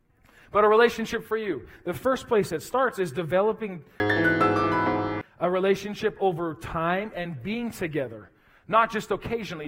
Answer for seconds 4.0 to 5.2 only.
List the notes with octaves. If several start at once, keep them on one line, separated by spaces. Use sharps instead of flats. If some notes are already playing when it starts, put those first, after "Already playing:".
Already playing: G#2 G#6
A6
E3
F#6
G#2 E6
D6
E3
B5
G#2